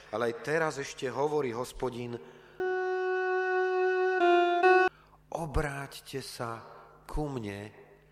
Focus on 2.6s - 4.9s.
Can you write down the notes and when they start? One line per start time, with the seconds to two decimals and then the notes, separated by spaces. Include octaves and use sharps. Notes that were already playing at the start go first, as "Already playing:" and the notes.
Already playing: F#4
4.20 F4
4.63 F#4